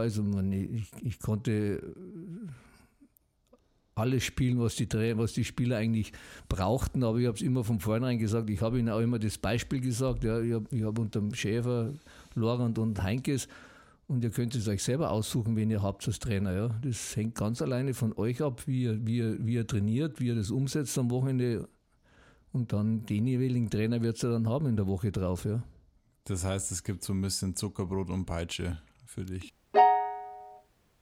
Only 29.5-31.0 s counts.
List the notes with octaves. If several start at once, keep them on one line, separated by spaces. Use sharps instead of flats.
G#4 D#5 F#5 A#5